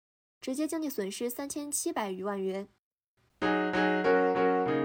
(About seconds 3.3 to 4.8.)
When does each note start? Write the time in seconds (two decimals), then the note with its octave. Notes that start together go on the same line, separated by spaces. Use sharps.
3.42 F#3 D#4 G#4
3.73 F#3 D#4 G#4
4.04 F#3 C#4 F#4 A#4
4.35 F#3 C#4 F#4 A#4
4.66 C#3 A#3 D#4 G#4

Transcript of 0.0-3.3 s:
直接经济损失三千七百余万元。